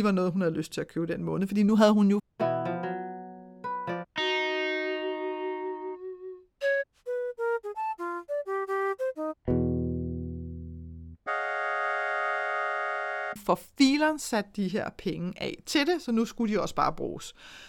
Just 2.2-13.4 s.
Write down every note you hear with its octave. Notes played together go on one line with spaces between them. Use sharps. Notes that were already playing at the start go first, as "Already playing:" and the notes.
B2 E3 B3 E4
F3
F#3
B4
F3 D5
D#4 F#4
C#5
B4
A#4
G#4
A5
F4
D5
G4
G4
C5
D#4
E2 B2
G#4 C#5 D#5 F5 F#5